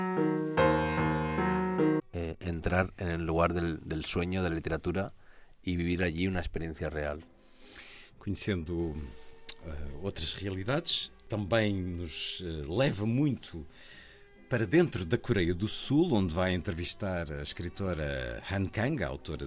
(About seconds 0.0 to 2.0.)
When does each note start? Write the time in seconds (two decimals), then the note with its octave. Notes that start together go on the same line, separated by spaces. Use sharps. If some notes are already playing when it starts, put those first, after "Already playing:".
Already playing: F#3
0.17 D#3
0.57 D#2 C5
0.98 D#2
1.38 F#3
1.78 D#3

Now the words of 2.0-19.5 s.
Eh, entrar en el lugar del, sueño de la literatura e viver allí uma experiência real. Conhecendo uh, realidades, também nos uh, leva muito para dentro da Coreia do Sul, onde vai entrevistar a escritora Han Kang, a autora